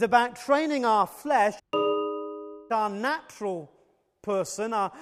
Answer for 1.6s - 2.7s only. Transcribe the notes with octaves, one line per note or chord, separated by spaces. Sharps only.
D#4 G#4 D5 B5 D#6 F7